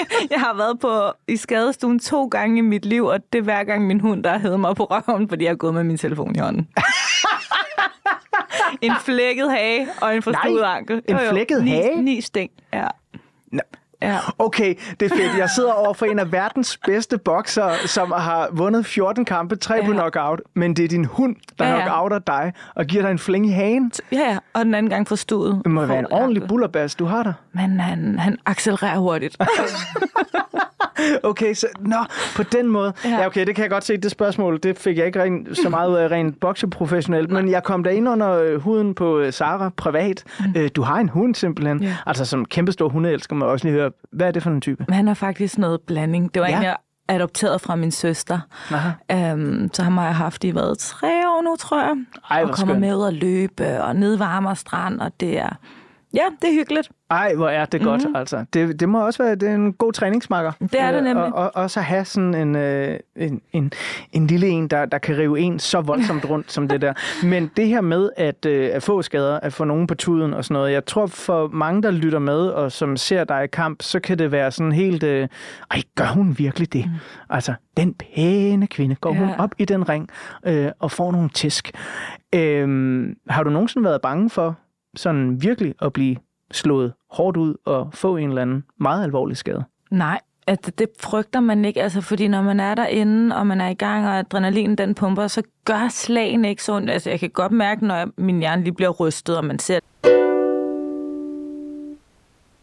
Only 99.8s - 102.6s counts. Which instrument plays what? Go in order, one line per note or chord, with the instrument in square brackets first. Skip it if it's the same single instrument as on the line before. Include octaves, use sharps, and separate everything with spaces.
[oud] D4 F#4 B4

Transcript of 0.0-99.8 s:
jeg har været på, i skadestuen to gange i mit liv, og det er hver gang min hund, der har hævet mig på røven, fordi jeg er gået med min telefon i hånden. en flækket hage og en forstuet Nej, ankel. en flækket ni, hage? Ni sting, ja. Nå. Ja. Okay, det er fedt. Jeg sidder over for en af verdens bedste bokser, som har vundet 14 kampe, tre på Ja. knockout, men det er din hund, der Ja, ja. knockouter dig og giver dig en fling i hagen. Ja, ja, og den anden gang forstuet. Det må være en ordentlig bullerbas, du har der. Men han, han accelererer hurtigt. Okay, så nå, på den måde. Ja. Ja. okay, det kan jeg godt se. Det spørgsmål, det fik jeg ikke rent, så meget ud af rent bokseprofessionelt, men jeg kom ind under øh, huden på øh, Sara privat. Mm. Øh, du har en hund simpelthen. Ja. Altså som kæmpestor hundeelsker, må jeg også lige høre. Hvad er det for en type? Han er faktisk noget blanding. Det var Ja. egentlig adopteret fra min søster. Aha. Um, så ham har jeg haft i været tre år nu, tror jeg. Ej, og kommer skønt. med ud og løbe og ned ved Amager Strand, og det er... Ja, det er hyggeligt. Ej, hvor er det godt, mm. altså. Det, det må også være det er en god træningsmakker. Det er det Øh, nemlig. Og, og også at have sådan en, øh, en, en, en lille en, der, der kan rive en så voldsomt rundt som det der. Men det her med at, øh, at få skader, at få nogen på tuden og sådan noget, jeg tror for mange, der lytter med og som ser dig i kamp, så kan det være sådan helt, øh, ej, gør hun virkelig det? Mm. Altså, den pæne kvinde, går ja. hun op i den ring øh, og får nogle tisk. Øh, har du nogensinde været bange for sådan virkelig at blive slået hårdt ud og få en eller anden meget alvorlig skade? Nej, at det frygter man ikke, altså fordi når man er derinde, og man er i gang, og adrenalin den pumper, så gør slagen ikke så ondt. Altså jeg kan godt mærke, når jeg, min hjerne lige bliver rystet, og man ser